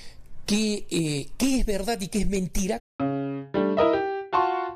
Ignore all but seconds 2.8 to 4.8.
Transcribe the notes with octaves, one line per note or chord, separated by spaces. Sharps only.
C#3
G3 A3 D4
E4 A#4 D#5 E5
G4
F4 F#4 A5 C6 C#6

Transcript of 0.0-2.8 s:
qué, eh, qué es verdad y qué es mentira?